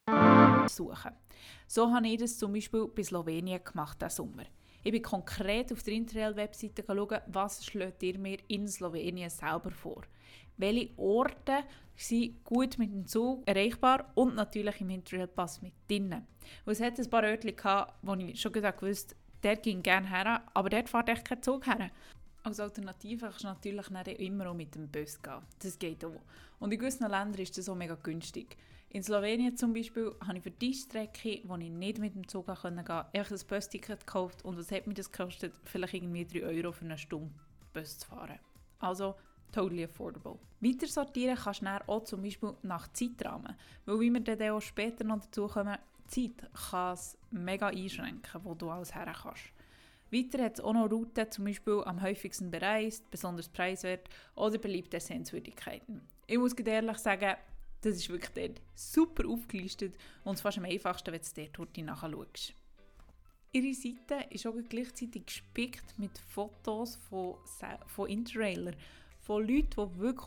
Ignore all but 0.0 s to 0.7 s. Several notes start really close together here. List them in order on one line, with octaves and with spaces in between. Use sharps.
A3 D4 F3 A2 C4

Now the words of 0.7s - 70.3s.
suchen. So habe ich das zum Beispiel bei Slowenien gemacht diesen Sommer. Ich bin konkret auf der Interrail-Webseite schauen, was schlägt ihr mir in Slowenien selber vor. Welche Orte sind gut mit dem Zug erreichbar und natürlich im Interrail-Pass mit drinnen. Und es hat ein paar Orte gehabt, wo ich schon gesagt wusste, dort ging gerne her, aber dort fährt echt kein Zug her. Als Alternative kannst du natürlich nicht immer auch mit dem Bus gehen. Das geht auch. Und in gewissen Ländern ist das auch mega günstig. In Slowenien zum Beispiel habe ich für die Strecke, wo ich nicht mit dem Zug gehen konnte, einfach ein Busticket gekauft. Und was hat mir das gekostet? Vielleicht irgendwie 3 Euro für eine Stunde Bus zu fahren. Also totally affordable. Weiter sortieren kannst du auch zum Beispiel nach Zeitrahmen. Weil wie wir dann auch später noch dazu kommen, Zeit kann es mega einschränken, wo du alles her kannst. Weiter hat es auch noch Routen, zum Beispiel am häufigsten bereist, besonders preiswert oder beliebte Sehenswürdigkeiten. Ich muss ehrlich sagen, das ist wirklich dort super aufgelistet und fast am einfachsten, wenn du dort nachschaust. Ihre Seite ist auch gleichzeitig gespickt mit Fotos von, von Interrailern, von Leuten, die wirklich